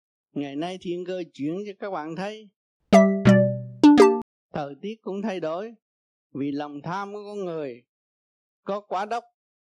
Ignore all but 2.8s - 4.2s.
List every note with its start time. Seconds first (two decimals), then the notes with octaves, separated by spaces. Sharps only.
2.93 G3 G4 E5 B6
3.25 B2 G3 D5
3.84 D4
3.98 A#3 G4 A5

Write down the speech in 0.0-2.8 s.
Ngày nay thiên cơ chuyển cho các bạn thấy,